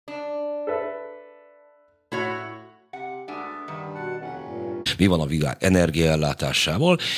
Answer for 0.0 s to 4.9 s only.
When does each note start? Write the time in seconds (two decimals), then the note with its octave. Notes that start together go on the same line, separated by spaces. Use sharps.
0.08 D4
0.67 A4 B4 E5
2.12 A2 E4 F#4 C#5
2.93 C3 F#5
3.28 D2 G#3 B3 D4 E5
3.68 G2 D#3
3.95 B2 F#5 A5
4.21 F1 C#4 F#5
4.40 G2 A#2